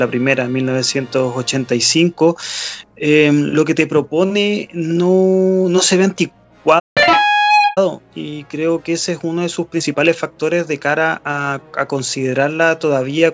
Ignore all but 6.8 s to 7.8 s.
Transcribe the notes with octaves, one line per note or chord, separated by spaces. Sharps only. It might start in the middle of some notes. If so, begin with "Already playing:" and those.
D5
F5
E4
G#5